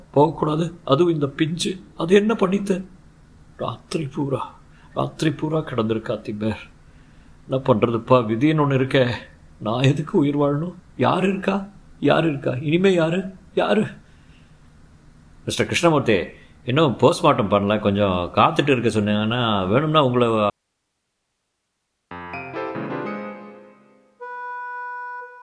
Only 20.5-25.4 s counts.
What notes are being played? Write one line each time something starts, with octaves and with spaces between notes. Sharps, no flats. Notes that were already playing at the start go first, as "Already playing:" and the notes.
F2
C3 F5 D7 D#7
E4 G4 A4 C5
A#2 C#3 E3 G#3
C4 D4 F4 G4 G#4 B4
G#3 C5 D#6 C#7
B4